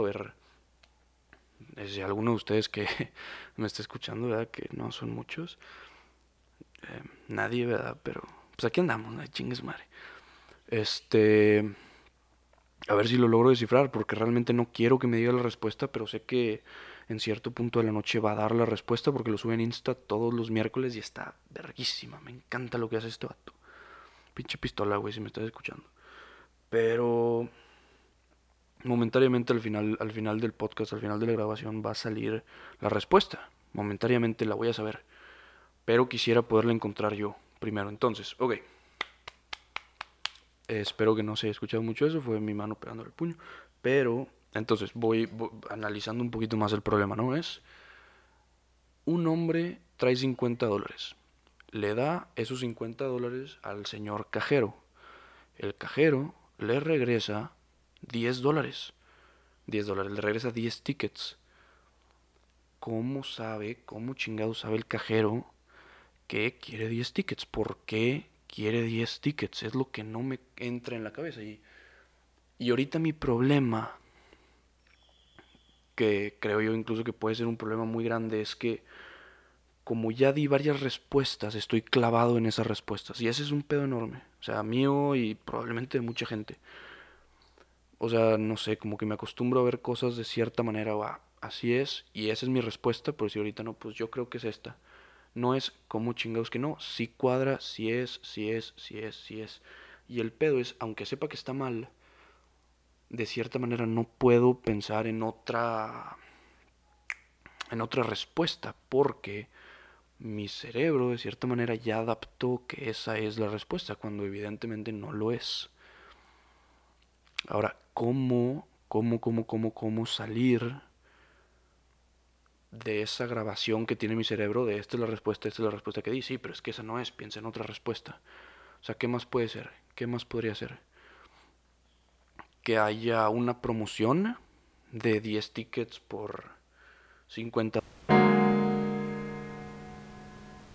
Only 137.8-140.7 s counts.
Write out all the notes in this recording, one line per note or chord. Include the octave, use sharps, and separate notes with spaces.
D3 F#3 G#3 A#3